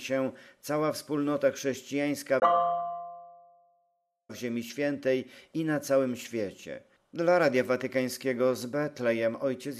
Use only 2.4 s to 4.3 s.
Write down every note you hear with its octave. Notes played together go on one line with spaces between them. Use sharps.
C5 F5 C6 D6